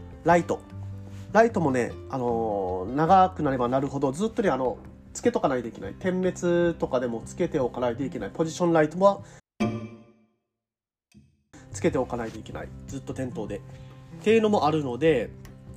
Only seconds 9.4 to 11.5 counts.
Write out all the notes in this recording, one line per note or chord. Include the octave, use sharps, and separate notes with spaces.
A1 A#2 D4 C6